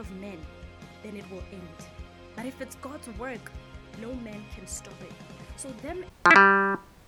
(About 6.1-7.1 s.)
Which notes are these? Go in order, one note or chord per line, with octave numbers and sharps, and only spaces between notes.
F3
E4
G3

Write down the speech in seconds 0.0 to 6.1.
of men, then it will end. But if it's God's work, no man can stop it. So, them